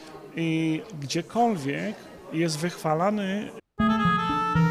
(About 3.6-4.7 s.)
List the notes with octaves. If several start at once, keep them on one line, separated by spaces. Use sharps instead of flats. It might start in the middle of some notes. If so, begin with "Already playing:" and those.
A3 G#4
A4
G#4
F3
A4
D4
E3 A#4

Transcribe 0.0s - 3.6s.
i gdziekolwiek jest wychwalany